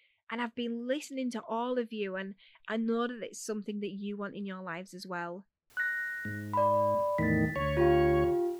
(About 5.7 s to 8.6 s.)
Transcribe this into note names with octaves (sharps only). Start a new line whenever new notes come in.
F#6 A#6
G#2
D5 B5
E2 A2 D#3 A6 B6
D2 C#5
F4 G4 F5